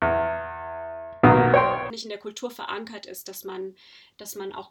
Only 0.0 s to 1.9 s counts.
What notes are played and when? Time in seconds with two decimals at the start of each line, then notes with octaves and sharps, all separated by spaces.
0.02 E2
1.23 B1 D#3 F#3 A#3 B3 D#6
1.54 C#5 G5 C6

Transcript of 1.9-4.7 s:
nicht in der Kultur verankert ist, dass man, dass man auch